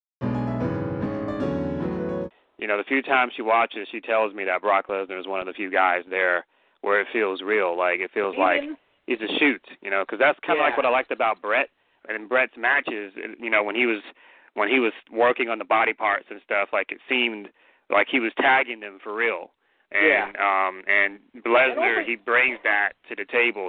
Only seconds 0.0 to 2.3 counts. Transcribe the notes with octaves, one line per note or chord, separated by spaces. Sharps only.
B1 B2 G#3 D4
G#5
E5
G#1 F#2 C#3 E3 B4
A1 G#2 G#3 C#4
D5
E2 D3 F#3 C#4 C#5
A1 A2 F#3 B3
B4
C#5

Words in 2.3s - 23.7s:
you know, the few times she watches, she tells me that Brock Lesnar is one of the few guys there where it feels real. Like it feels like he's a shoot, you know, because that's kind of Yeah. like what I liked about Bret and in Bret's matches. You know, when he was when he was working on the body parts and stuff, like it seemed like he was tagging them for real. And um and Lesnar, he brings that to the table.